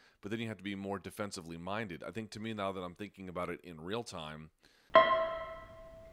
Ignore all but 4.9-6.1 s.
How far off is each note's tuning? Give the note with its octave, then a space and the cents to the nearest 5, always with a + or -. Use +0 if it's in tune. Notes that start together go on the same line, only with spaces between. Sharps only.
E5 -10 C6 +15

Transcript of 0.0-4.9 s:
but then you have to be more defensively minded. I think to me now that I'm thinking about it in real time,